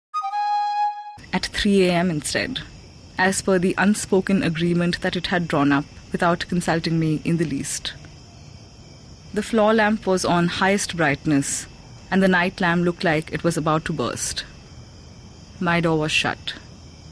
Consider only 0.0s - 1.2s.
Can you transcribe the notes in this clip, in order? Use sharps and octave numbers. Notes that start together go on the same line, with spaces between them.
D#6
G5
G#5